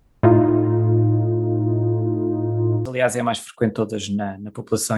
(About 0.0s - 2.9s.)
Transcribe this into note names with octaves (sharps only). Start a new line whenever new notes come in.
A2 D#4 F4